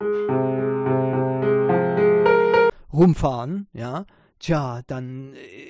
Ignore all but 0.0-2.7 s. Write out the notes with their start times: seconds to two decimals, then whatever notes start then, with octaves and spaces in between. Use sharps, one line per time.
0.01 G#3
0.29 C3
0.58 G#3
0.86 C3
1.13 C3
1.42 G#3
1.69 F3
1.97 G#3
2.26 A#4
2.54 A#4